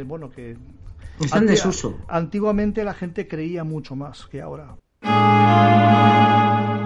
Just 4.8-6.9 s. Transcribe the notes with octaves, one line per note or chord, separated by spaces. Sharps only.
A2 G#3 D4 G#4
F4
G#4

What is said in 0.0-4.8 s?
bueno, que... Está en desuso. Antiguamente la gente creía mucho más que ahora.